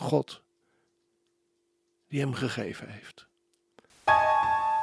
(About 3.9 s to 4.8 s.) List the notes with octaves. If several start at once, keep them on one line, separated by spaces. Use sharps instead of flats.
D#5 G#5 A5 C#6 G#6
A5